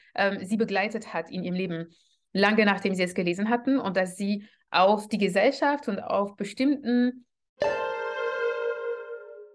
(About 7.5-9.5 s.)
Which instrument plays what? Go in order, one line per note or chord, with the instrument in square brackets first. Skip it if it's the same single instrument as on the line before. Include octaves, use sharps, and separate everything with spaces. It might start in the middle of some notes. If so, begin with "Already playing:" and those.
[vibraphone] G#4 [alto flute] A#4 [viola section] C5 [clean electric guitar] D5 A5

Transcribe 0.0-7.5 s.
äh, sie begleitet hat in ihrem Leben, lange nachdem sie es gelesen hatten und dass sie auf die Gesellschaft und auf bestimmten